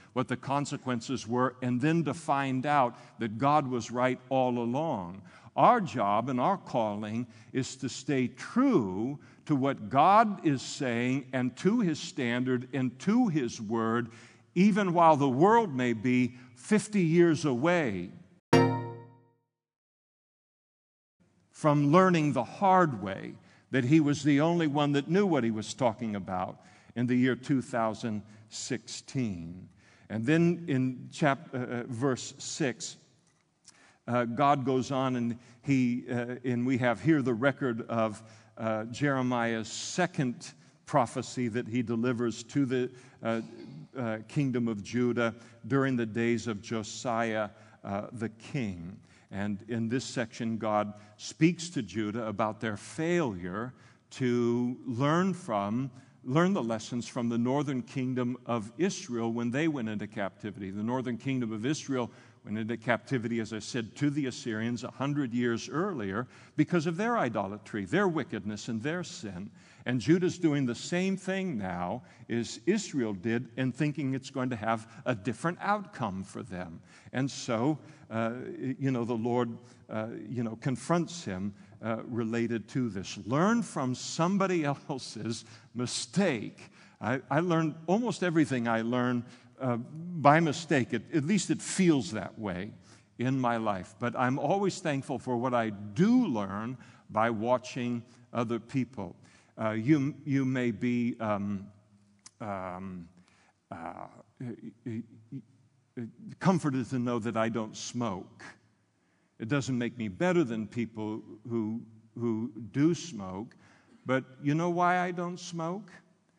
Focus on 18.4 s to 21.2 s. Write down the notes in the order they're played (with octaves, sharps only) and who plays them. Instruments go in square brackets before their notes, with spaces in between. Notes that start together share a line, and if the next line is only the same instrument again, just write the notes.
[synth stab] A#2 D#3 C4 F4 A#4 A#5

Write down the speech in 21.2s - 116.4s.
from learning the hard way that He was the only one that knew what He was talking about in the year 2016. And then in chapter, uh, uh, verse 6, uh, God goes on and, he, uh, and we have here the record of uh, Jeremiah's second prophecy that he delivers to the uh, kingdom of Judah during the days of Josiah the king. And in this section, God speaks to Judah about their failure to learn from learn the lessons from the northern kingdom of Israel when they went into captivity. The northern kingdom of Israel went into captivity, as I said, to the Assyrians a hundred years earlier because of their idolatry, their wickedness, and their sin. And Judah's doing the same thing now as Israel did in thinking it's going to have a different outcome for them. And so, uh, you know, the Lord, uh, you know, confronts him uh, related to this. Learn from somebody else's mistake. I, I learned almost everything I learned uh, by mistake. It, at least it feels that way in my life. But I'm always thankful for what I do learn by watching other people. Uh, you, you may be um, um, uh, comforted to know that I don't smoke. It doesn't make me better than people who, who do smoke. But you know why I don't smoke?